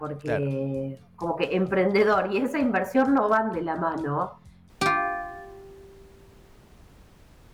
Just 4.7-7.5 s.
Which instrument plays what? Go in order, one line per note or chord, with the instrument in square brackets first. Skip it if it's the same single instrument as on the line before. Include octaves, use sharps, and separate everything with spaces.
[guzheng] F4 G4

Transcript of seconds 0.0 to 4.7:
porque como que emprendedor y esa inversión no van de la mano.